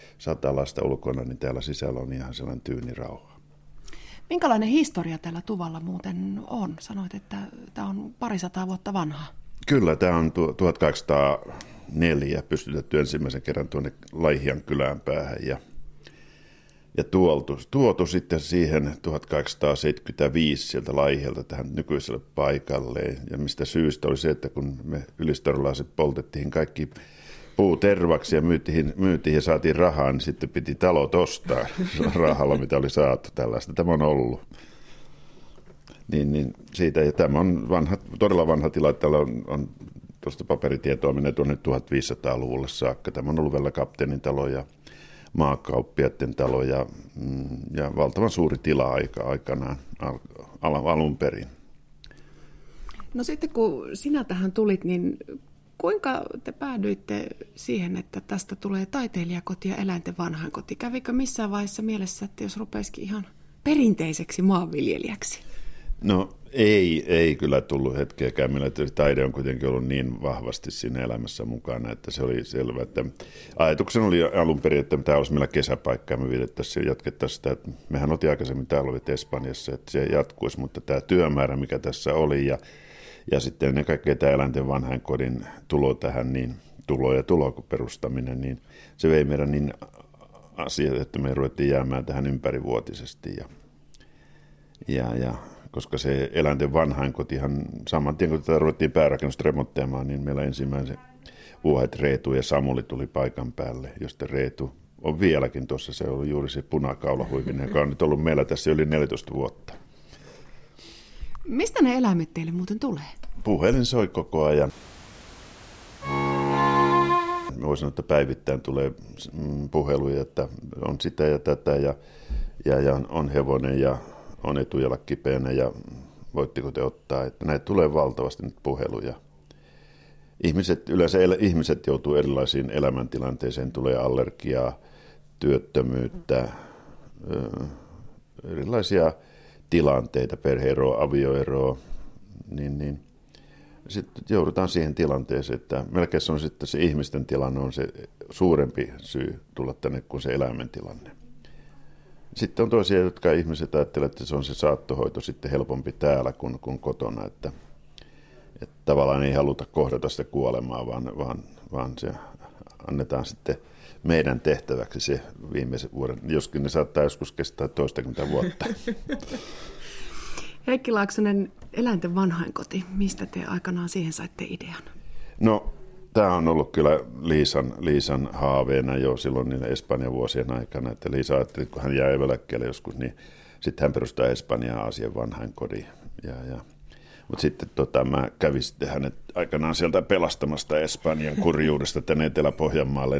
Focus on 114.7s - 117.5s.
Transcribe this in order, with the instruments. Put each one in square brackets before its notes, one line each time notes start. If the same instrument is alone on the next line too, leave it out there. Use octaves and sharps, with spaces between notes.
[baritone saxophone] C#2 [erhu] C#5
[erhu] F4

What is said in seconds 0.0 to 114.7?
sata lasta ulkona, niin täällä sisällä on ihan sellainen tyyni rauha. Minkälainen historia tällä tuvalla muuten on? Sanoit, että tämä on parisataa vuotta vanha. Kyllä, tämä on 1800 neljä pystytetty ensimmäisen kerran tuonne Laihian kylään päähän ja, ja tuotu, tuotu sitten siihen 1875 sieltä Laihialta tähän nykyiselle paikalle. Ja mistä syystä oli se, että kun me ylistorolaiset poltettiin kaikki puu tervaksi ja myytiin, myytiin ja saatiin rahaa, niin sitten piti talot ostaa rahalla, mitä oli saatu tällaista. Tämä on ollut. Niin, niin siitä, ja tämä on vanha, todella vanha tila, täällä on, on tuosta paperitietoa menee tuonne 1500-luvulle saakka. Tämä on ollut vielä kapteenin talo ja maakauppiaiden talo ja, mm, ja valtavan suuri tila aika, aikanaan al, al, alun perin. No sitten kun sinä tähän tulit, niin kuinka te päädyitte siihen, että tästä tulee taiteilijakoti ja eläinten vanhainkoti? Kävikö missään vaiheessa mielessä, että jos rupeisikin ihan perinteiseksi maanviljelijäksi? No ei, ei kyllä tullut hetkeäkään. Meillä taide on kuitenkin ollut niin vahvasti siinä elämässä mukana, että se oli selvä. Että ajatuksen oli alun perin, että tämä olisi meillä kesäpaikka ja me vietettäisiin ja jatkettaisiin sitä. Että mehän oltiin aikaisemmin täällä olit Espanjassa, että se jatkuisi, mutta tämä työmäärä, mikä tässä oli ja, ja sitten ennen kaikkea tämä eläinten vanhainkodin tulo tähän, niin tulo ja tulo perustaminen, niin se vei meidän niin asiat, että me ruvettiin jäämään tähän ympärivuotisesti ja, ja, ja koska se eläinten vanhainkotihan saman tien kun tätä ruvettiin päärakennusta niin meillä ensimmäisen vuodet Reetu ja Samuli tuli paikan päälle, josta Reetu on vieläkin tuossa, se on juuri se punakaulahuivinen, joka on nyt ollut meillä tässä yli 14 vuotta. Mistä ne eläimet teille muuten tulee? Puhelin soi koko ajan.